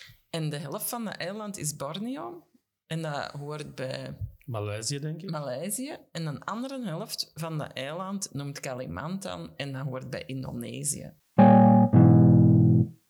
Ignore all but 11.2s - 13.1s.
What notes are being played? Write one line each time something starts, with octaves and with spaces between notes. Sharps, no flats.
A#2 G3 C#5 G5 G#5
G#2 B2 D#3 E3